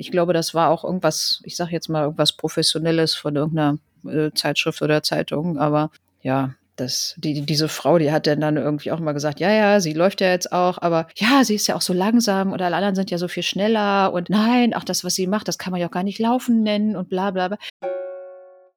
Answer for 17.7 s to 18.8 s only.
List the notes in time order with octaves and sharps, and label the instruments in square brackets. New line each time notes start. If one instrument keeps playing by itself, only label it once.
[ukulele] F4 F#4 C#5 G5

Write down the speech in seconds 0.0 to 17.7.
Ich glaube, das war auch irgendwas, ich sage jetzt mal irgendwas Professionelles von irgendeiner äh, Zeitschrift oder Zeitung. Aber ja, das, die, diese Frau, die hat dann, irgendwie auch mal gesagt, ja, ja, sie läuft ja jetzt auch, aber ja, sie ist ja auch so langsam und alle anderen sind ja so viel schneller und nein, auch das, was sie macht, das kann man ja auch gar nicht laufen nennen und bla bla bla.